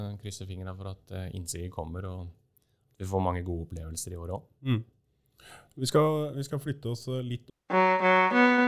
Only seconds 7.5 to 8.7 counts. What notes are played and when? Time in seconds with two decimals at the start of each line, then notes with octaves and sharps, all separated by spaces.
7.71 F#3
8.02 F#3
8.33 B3